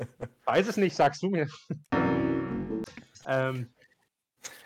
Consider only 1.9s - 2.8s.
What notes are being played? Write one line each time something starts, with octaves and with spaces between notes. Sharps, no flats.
C2 F#2 E3
F#1
A2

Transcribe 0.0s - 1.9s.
Weiß es nicht, sagst du mir.